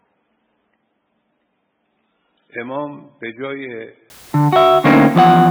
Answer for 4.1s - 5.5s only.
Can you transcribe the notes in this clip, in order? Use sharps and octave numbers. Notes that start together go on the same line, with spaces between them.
D3
F#4 E5
D3 A3 A#3 C4 C#4 D#4
E2 F3 D5 F#5